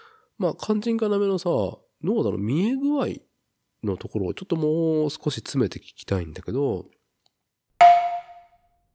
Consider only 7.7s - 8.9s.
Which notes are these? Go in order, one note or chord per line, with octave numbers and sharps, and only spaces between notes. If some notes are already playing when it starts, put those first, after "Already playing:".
F5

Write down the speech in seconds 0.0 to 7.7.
まあ、肝心要のさ、どうだろう、見え具合のところをちょっともう少し詰めて聞きたいんだけど、